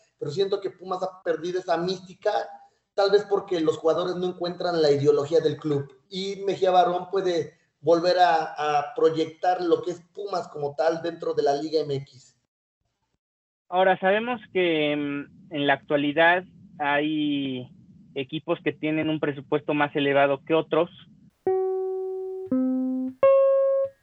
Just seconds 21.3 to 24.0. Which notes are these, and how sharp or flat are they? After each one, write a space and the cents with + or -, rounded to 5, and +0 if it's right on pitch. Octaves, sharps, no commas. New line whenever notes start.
F#4 +35
C4 -25
C#5 -35